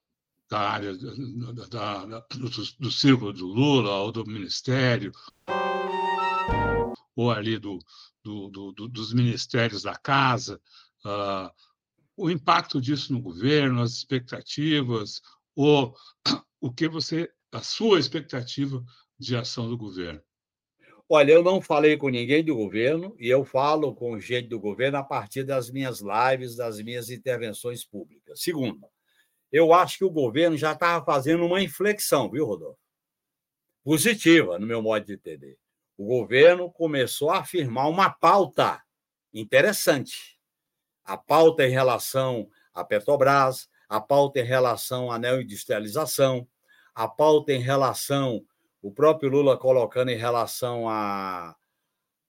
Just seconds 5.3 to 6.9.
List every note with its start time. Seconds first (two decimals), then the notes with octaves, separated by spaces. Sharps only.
5.48 F#3 G3 G4 C5
5.89 A#5
6.18 E6
6.48 G#1 B2 D3 A#3 A#4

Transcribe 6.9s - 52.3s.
ou ali do, do, do dos ministérios da casa, uh, o impacto disso no governo, as expectativas, ou o que você, a sua expectativa de ação do governo. Olha, eu não falei com ninguém do governo e eu falo com gente do governo a partir das minhas lives, das minhas intervenções públicas. Segundo, eu acho que o governo já estava fazendo uma inflexão, viu, Rodolfo? Positiva, no meu modo de entender. O governo começou a afirmar uma pauta interessante. A pauta em relação à Petrobras, a pauta em relação à neoindustrialização, a pauta em relação o próprio Lula colocando em relação à